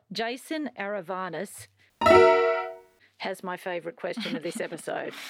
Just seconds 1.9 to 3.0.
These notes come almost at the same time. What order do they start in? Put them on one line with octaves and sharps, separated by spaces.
A#5 E5 F#4 A#4